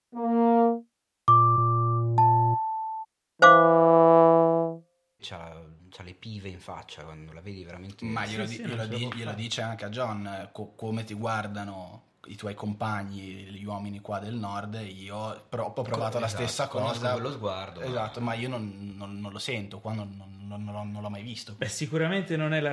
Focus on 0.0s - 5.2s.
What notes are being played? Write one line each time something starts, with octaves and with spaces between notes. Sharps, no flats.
A#3
A#2 D6
A#2
A5
E3 C5 F5 D6